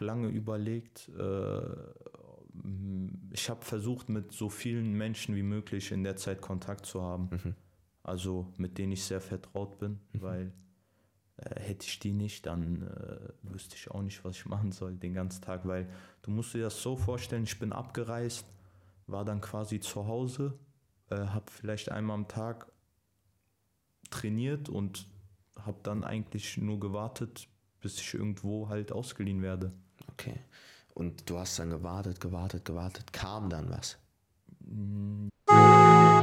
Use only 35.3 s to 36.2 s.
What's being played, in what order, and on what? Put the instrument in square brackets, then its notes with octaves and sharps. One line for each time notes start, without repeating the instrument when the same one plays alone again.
[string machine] A2 E3 F#4 [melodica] G#4